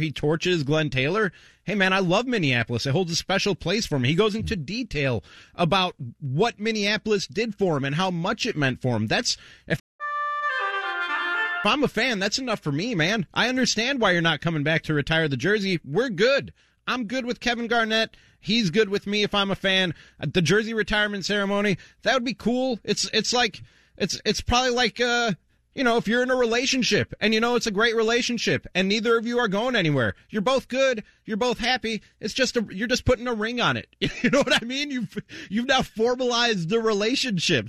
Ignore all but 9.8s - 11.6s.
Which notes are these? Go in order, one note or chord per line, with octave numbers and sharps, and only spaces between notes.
D5
D5
C5
G4
G4
F4
F4
D4
F4
A4
F5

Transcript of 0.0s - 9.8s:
he torches Glenn Taylor. Hey man, I love Minneapolis. It holds a special place for me. He goes into detail about what Minneapolis did for him and how much it meant for him. That's if